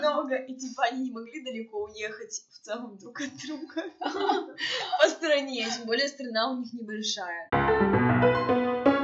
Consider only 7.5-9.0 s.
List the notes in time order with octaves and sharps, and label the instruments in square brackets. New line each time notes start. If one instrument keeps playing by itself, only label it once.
[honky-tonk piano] C#2
A4
G3
B2
B1
B4
C6
B3
C#4